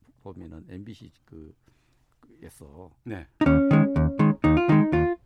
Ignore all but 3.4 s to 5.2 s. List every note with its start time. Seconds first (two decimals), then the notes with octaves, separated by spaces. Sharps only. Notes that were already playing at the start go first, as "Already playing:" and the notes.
3.41 D#4
3.46 D#2 C#4
3.71 D#3 G#3
3.96 D#2
4.19 D#3 G#3
4.44 D#2 D#4
4.57 F4
4.69 D#3 G#3 D#4
4.92 D#2 F4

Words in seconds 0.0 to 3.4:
보면은 MBC 그 그에서 네.